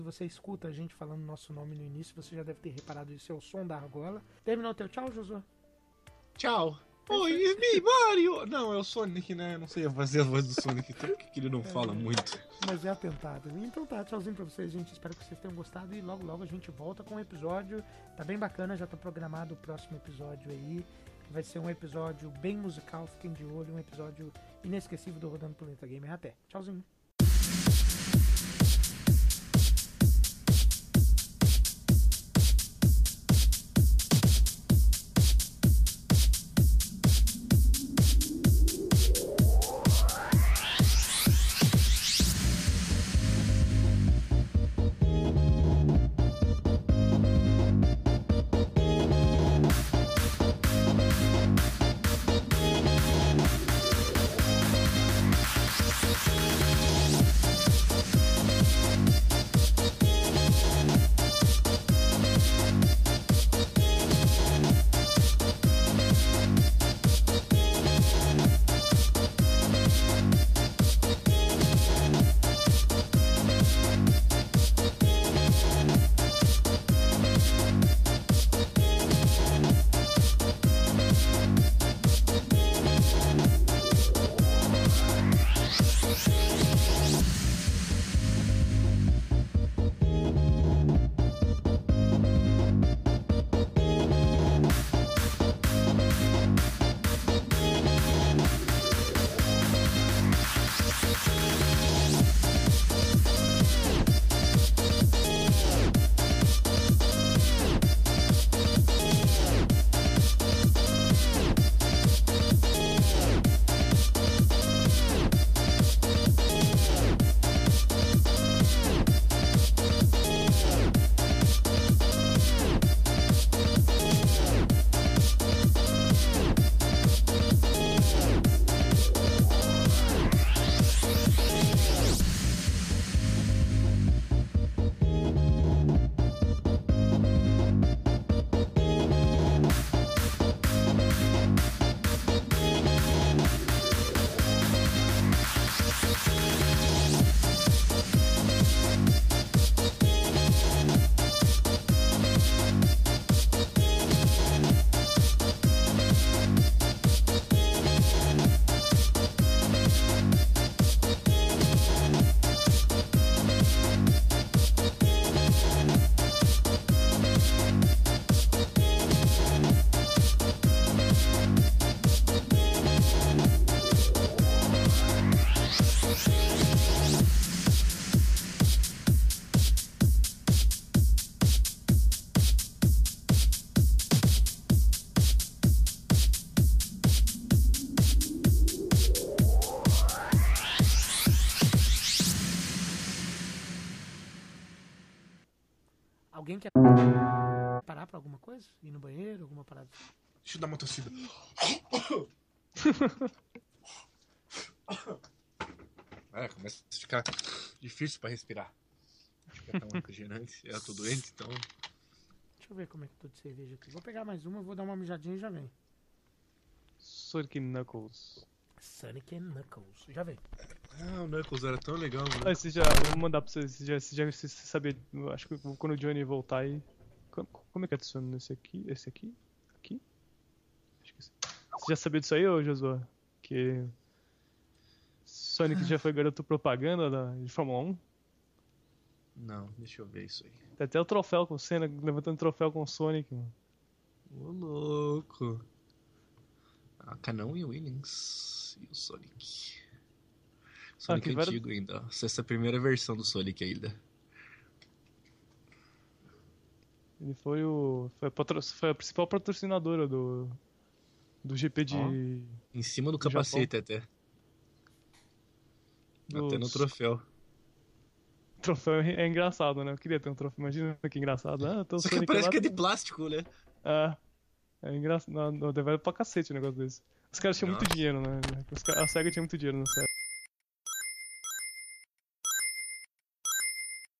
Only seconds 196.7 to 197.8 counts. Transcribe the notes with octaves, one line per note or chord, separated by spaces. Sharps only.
C3
B2